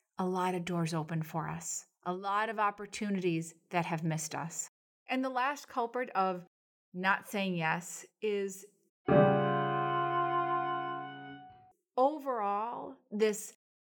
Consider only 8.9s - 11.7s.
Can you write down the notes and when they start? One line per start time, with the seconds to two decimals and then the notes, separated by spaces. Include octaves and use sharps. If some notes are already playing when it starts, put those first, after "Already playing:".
9.08 C#3 G3 F4 G4 F#5